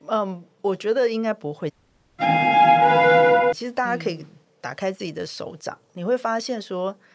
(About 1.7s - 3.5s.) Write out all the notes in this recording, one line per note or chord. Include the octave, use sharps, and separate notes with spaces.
F5 G#5
B4 F5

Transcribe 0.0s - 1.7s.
嗯，我觉得应该不会。